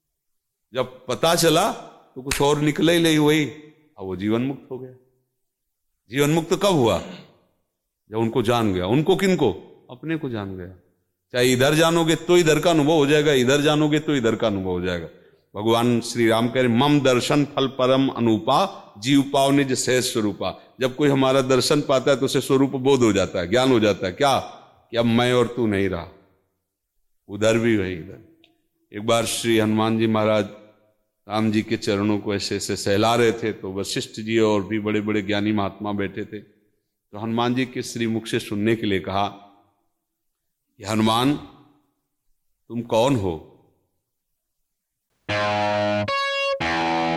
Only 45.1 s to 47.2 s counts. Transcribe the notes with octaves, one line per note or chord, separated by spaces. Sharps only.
G#2
C#5
E2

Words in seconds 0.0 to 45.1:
जब पता चला तो कुछ और निकले ही नहीं, वही। अब वो जीवन मुक्त हो गया। जीवन मुक्त कब हुआ? जब उनको जान गया। उनको किनको? अपने को जान गया। चाहे इधर जानोगे तो इधर का अनुभव हो जाएगा, इधर जानोगे तो इधर का अनुभव हो जाएगा। भगवान श्री राम कह रहे, मम दर्शन फल परम अनुपा, जीव पाव निज सहज स्वरूपा। जब कोई हमारा दर्शन पाता है तो उसे स्वरूप बोध हो जाता है, ज्ञान हो जाता है। क्या? कि अब मैं और तू नहीं रहा। उधर भी वही इधर। एक बार श्री हनुमान जी महाराज राम जी के चरणों को ऐसे ऐसे सहला रहे थे तो वशिष्ठ जी और भी बड़े बड़े ज्ञानी महात्मा बैठे थे। तो हनुमान जी के श्री मुख से सुनने के लिए कहा कि हनुमान, तुम कौन हो?